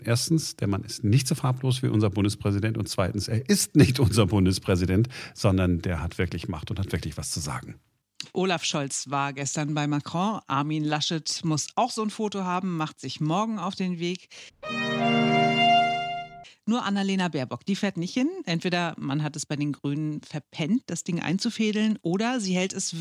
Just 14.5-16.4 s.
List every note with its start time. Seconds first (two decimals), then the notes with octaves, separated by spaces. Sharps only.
14.66 C3 D#3 G3 A#3 D#5
15.04 F5